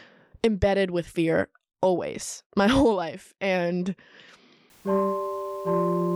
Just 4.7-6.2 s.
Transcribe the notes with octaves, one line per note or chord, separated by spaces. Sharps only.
G3 G4 D5 A5 C6
F3 G4 D5 A5 C6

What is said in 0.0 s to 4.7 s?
embedded with fear always, my whole life. And